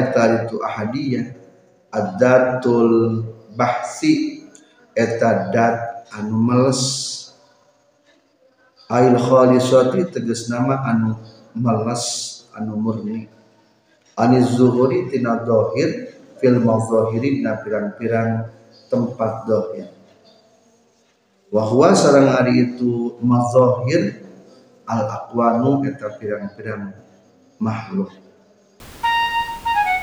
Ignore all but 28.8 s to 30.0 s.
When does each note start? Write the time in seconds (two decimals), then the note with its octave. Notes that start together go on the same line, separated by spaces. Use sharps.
29.03 A#5
29.65 A#5
29.75 G#5
29.85 F#5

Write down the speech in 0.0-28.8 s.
eta itu ahadiyah. Adatul bahsi. Eta dat anu meles. Ail khalisati tegas nama anu meles anu murni. Aniz zuhuri tina dohir fil mazahiri na pirang-pirang tempat dohir wahwa sarang ari itu mazahir al aqwanu eta pirang-pirang makhluk.